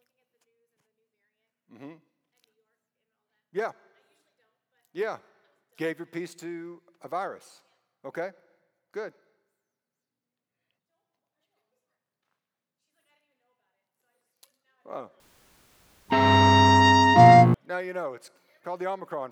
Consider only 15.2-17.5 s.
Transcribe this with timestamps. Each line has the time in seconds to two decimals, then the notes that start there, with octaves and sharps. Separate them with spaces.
16.12 G2 C4 G#4 E5 A#5
17.16 B2 F3 A#3 F4 F5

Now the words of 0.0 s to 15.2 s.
looking at the news and the new variant mm-hmm. and New York and all that. Yeah. I usually don't, yeah. Gave your peace to a virus. Okay? Good. Oh,